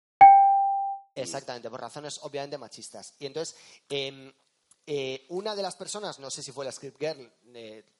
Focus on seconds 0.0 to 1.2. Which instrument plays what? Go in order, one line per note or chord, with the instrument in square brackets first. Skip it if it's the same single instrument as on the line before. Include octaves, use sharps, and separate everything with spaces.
[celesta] G5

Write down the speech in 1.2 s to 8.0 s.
Exactamente, por razones obviamente machistas. Y entonces, eh, eh, una de las personas, no sé si fue la script girl, eh,